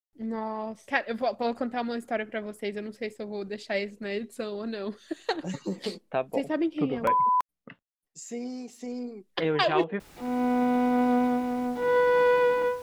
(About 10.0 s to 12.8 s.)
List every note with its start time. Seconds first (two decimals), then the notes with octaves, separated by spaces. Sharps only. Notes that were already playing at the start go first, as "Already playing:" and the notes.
10.21 B3
11.80 B4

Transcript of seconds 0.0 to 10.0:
Nossa, cara, eu vou, vou contar uma história pra vocês. Eu não sei se eu vou deixar isso na edição ou não. Tá bom. Vocês sabem quem Tudo é bem. Sim, sim. Eu já ouvi